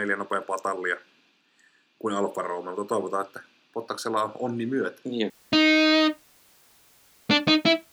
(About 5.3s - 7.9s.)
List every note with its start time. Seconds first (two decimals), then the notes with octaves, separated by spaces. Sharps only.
5.53 D#4
7.31 D4
7.48 D#4
7.66 E4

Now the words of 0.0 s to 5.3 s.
neljä nopeampaa tallia kuin Alfa Romeo, mutta toivotaan, että Bottaksella on onni myötä. Niin,